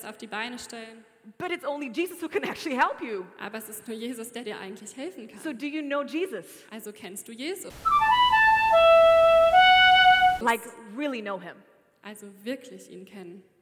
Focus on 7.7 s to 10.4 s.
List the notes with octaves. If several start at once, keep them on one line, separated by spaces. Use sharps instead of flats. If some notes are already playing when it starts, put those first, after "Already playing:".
E6
D6
A5
B5
A5
A5
E5
F#5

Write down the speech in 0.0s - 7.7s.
auf die Beine stellen, but it's only Jesus who can actually help you. aber es ist nur Jesus, der dir eigentlich helfen kann. So, do you know Jesus? Also kennst du Jesus.